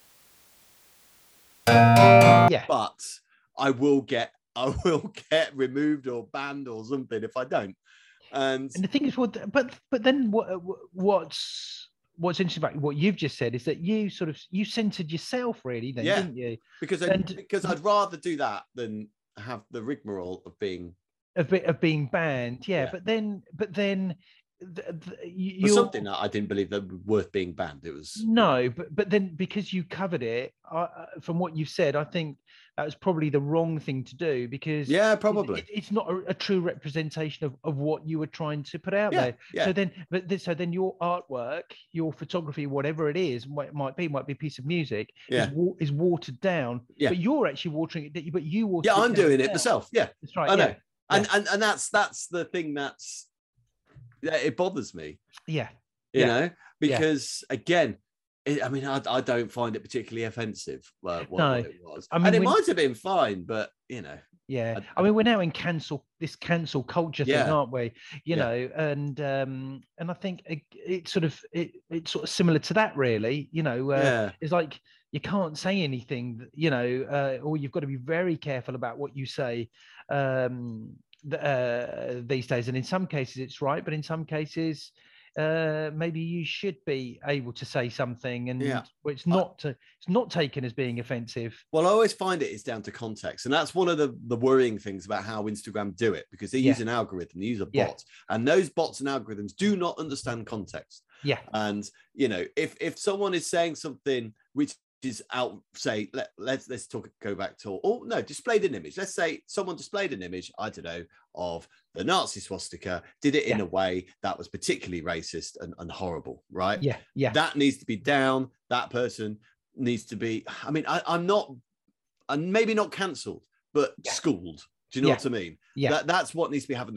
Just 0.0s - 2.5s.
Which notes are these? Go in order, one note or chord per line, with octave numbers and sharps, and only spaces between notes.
A#2
G3
F3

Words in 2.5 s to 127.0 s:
Yeah, But I will get, I will get removed or banned or something if I don't. And and the thing is, what? But but then what? What's what's interesting about what you've just said is that you sort of you centered yourself, really, then, Yeah. didn't you? because I, and- because I'd rather do that than have the rigmarole of being Of bit of being banned, yeah. Yeah. But then, but then, th- th- you, something that I didn't believe that was worth being banned. It was No, but but then because you covered it, I, I- from what you've said, I think that was probably the wrong thing to do because yeah, probably. it- it's not a, a true representation of, of what you were trying to put out yeah, there. yeah. So then, but this, so then your artwork, your photography, whatever it is, what it might be, might be a piece of music, Yeah. is, is watered down. Yeah. But you're actually watering it, but you watered yeah, I'm down doing it myself. Yeah, That's right. I know. yeah. and and and that's that's the thing that's it bothers me Yeah. you Yeah. know because again it, i mean I, I don't find it particularly offensive uh, what, No. what it was I mean, and it might have been fine but you know Yeah, I- I mean we're now in cancel this cancel culture thing, aren't we? You Yeah. know, and um and I think it, it's sort of it, it's sort of similar to that, really. You know, uh, yeah it's like you can't say anything, you know, uh, or you've got to be very careful about what you say um uh, these days. And in some cases, it's right, but in some cases. Uh, maybe you should be able to say something, and Yeah. it's not to, it's not taken as being offensive. well i always find it is down to context and that's one of the the worrying things about how instagram do it because they Yeah. use an algorithm they use a Yeah. bot and those bots and algorithms do not understand context Yeah, and you know if if someone is saying something which is out say let, let's let's talk go back to oh no displayed an image let's say someone displayed an image i don't know of the nazi swastika did it in Yeah. a way that was particularly racist and, and horrible right yeah, yeah, that needs to be down that person needs to be i mean I, i'm not and maybe not cancelled but Yeah. schooled do you know Yeah. what i mean yeah, that, that's what needs to be happening.